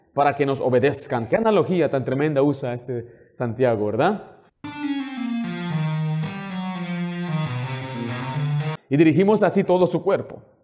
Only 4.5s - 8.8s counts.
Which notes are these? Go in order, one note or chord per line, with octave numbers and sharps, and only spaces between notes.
D4
C#4
C4
A#3
F3
D#3
G3
F#3
F3
D#3
B2
C3
C3
A#2
B2
C3
D3
D#3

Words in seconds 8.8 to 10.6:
Y dirigimos así todo su cuerpo.